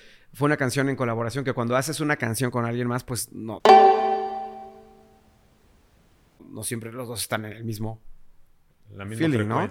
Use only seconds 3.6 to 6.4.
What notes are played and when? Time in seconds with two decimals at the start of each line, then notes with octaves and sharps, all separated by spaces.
3.65 A3 G4